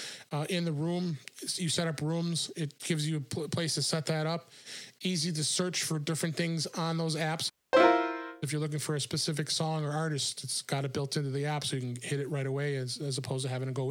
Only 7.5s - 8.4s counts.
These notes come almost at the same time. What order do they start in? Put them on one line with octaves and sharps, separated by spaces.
C5 E4 F4 A#4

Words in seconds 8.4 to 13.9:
If you're looking for a specific song or artist, it's got it built into the app, so you can hit it right away, as as opposed to having to go